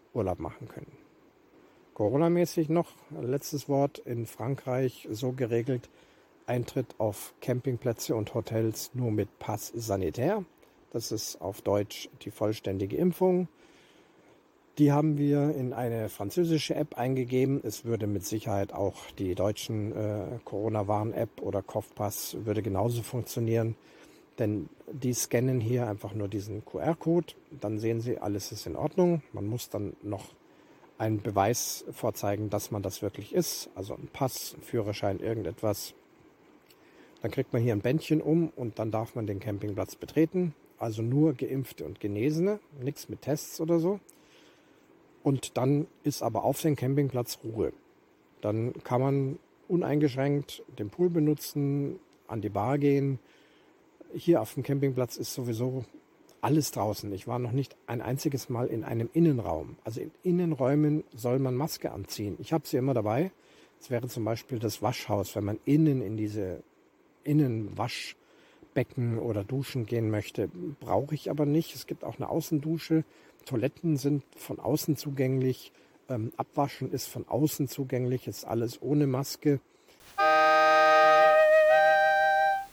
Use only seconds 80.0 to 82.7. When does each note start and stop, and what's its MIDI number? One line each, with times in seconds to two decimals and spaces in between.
80.20 82.50 75
80.20 81.44 79
80.20 81.44 87
81.71 82.60 79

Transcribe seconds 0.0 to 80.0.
Urlaub machen können. Corona-mäßig noch letztes Wort in Frankreich so geregelt. Eintritt auf Campingplätze und Hotels nur mit Pass sanitär. Das ist auf Deutsch die vollständige Impfung. Die haben wir in eine französische App eingegeben. Es würde mit Sicherheit auch die deutschen äh, Corona-Warn-App oder Kopfpass würde genauso funktionieren. Denn die scannen hier einfach nur diesen QR-Code. Dann sehen sie, alles ist in Ordnung. Man muss dann noch einen Beweis vorzeigen, dass man das wirklich ist. Also ein Pass, Führerschein, irgendetwas. Dann kriegt man hier ein Bändchen um und dann darf man den Campingplatz betreten. Also nur Geimpfte und Genesene, nichts mit Tests oder so. Und dann ist aber auf dem Campingplatz Ruhe. Dann kann man uneingeschränkt den Pool benutzen, an die Bar gehen. Hier auf dem Campingplatz ist sowieso alles draußen. Ich war noch nicht ein einziges Mal in einem Innenraum. Also in Innenräumen soll man Maske anziehen. Ich habe sie immer dabei. Es wäre zum Beispiel das Waschhaus, wenn man innen in diese Innenwaschbecken oder Duschen gehen möchte. Brauche ich aber nicht. Es gibt auch eine Außendusche. Toiletten sind von außen zugänglich, ähm, Abwaschen ist von außen zugänglich, ist alles ohne Maske.